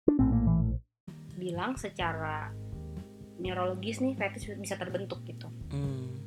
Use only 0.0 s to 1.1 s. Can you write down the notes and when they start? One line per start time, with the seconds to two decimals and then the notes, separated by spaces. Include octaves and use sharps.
0.08 D4
0.19 A#1 A2 C4
0.32 A#3
0.47 E3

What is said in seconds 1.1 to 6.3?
bilang secara neurologis nih fetish bisa terbentuk gitu Hmm.